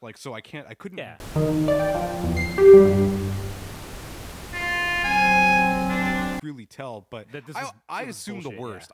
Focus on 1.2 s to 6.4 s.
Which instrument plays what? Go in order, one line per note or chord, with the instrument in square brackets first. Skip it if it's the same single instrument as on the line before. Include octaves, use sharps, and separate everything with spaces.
[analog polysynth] D#3
D5
G5
F3
E2
C7
G4
G3
G2
[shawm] F4
[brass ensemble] F#3 C4 [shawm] G#5
[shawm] D4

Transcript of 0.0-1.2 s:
Like, so I can't. I couldn't Yeah.